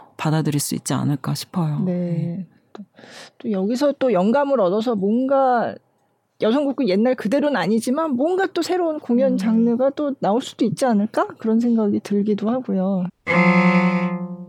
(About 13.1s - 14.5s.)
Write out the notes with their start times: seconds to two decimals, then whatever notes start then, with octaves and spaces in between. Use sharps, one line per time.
13.27 F3 F#3